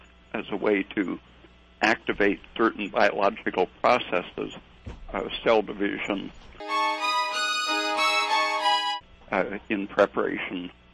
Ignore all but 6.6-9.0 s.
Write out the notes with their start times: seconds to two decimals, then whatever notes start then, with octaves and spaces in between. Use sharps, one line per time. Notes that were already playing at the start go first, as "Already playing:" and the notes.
Already playing: D#4 G#4
6.69 A5 C#6
7.00 B5 D#6
7.32 D#6 F#6
7.65 D#4 G#4
7.96 C#6 E6
8.29 A5 C#6
8.60 G#5 B5